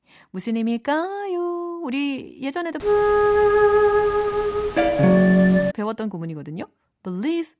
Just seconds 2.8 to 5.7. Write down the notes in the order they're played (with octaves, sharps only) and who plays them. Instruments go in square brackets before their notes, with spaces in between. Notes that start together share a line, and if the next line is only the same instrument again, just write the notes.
[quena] G#4
[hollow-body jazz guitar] E4 D5 F5
[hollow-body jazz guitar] C#3 F#3 [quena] D5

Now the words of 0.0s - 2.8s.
무슨 의미일까요? 우리 예전에도